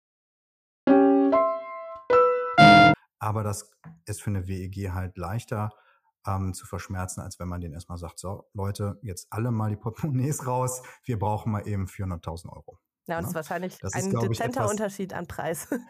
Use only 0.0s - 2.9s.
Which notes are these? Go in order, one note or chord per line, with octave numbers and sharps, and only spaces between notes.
C#4 G4
E5 C6
B4 E6
E1 G#2 D#3 F5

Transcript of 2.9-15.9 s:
Aber das ist für eine WEG halt leichter ähm, zu verschmerzen, als wenn man denen erstmal sagt, so Leute, jetzt alle mal die Portemonnaies raus, wir brauchen mal eben 400.000 Euro. Ja, und das ist wahrscheinlich das ein ist, dezenter etwas, Unterschied an Preis.